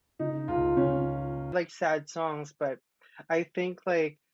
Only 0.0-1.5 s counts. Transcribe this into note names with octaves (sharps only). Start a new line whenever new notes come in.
C#3 D#4
C#2 F4
C#2 C#4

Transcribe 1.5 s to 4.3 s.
like sad songs but i think like